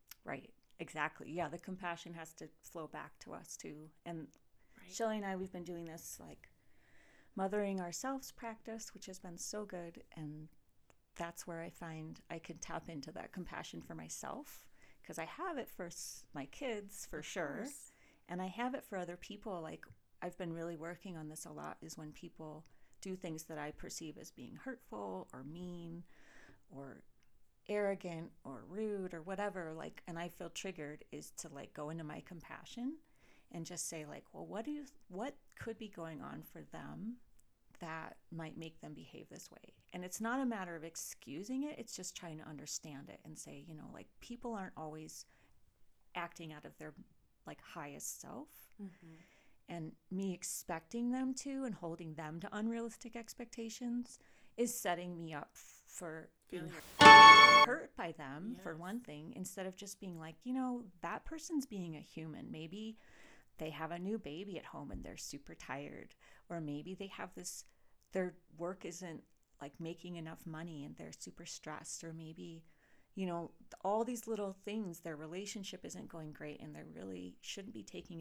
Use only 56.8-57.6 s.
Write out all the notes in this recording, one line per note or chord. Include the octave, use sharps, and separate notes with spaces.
D4 A4 C#6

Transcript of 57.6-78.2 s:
hurt by them, for one thing, instead of just being like, you know, that person's being a human. Maybe they have a new baby at home and they're super tired. Or maybe they have this, their work isn't like making enough money and they're super stressed. Or maybe, you know, all these little things, their relationship isn't going great and they really shouldn't be taking